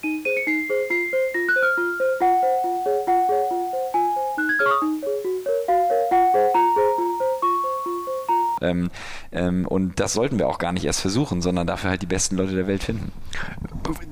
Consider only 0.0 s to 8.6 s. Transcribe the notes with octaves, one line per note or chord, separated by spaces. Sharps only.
D#4 D#7
G#4 C5 D#7
C#7
D#4 C7
G#4 C5
F4 C7
C5
F4 A#6
F#6
C5
F6
F4
C5
F4 F#5
C5
F4
G#4 C#5
F4 F#5
G#4 C#5
F4
C5
F4 G#5
C5
D#4 F#6
G#6
G#4 C#5 F6
C#6
D#6
D#4
G#4 C#5
F#4
A#4 C#5
F#4 F5
A#4 C#5
F4 F#5
G#4 C5
F4 A#5
G#4 C5
F4
C5
F4 C#6
C5
F4
C5
F4 A#5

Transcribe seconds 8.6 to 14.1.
Ähm, ähm, und das sollten wir auch gar nicht erst versuchen, sondern dafür halt die besten Leute der Welt finden.